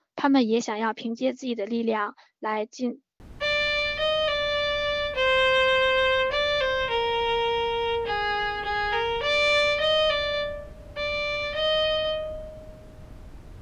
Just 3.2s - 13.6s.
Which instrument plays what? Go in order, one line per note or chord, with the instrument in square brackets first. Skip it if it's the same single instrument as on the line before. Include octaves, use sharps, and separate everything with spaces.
[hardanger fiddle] D5
D#5
D5
C5
D5
C5
A#4
G#4
G#4
A#4
D5
D#5
D5
D5
D#5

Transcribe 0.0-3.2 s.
他们也想要凭借自己的力量来进，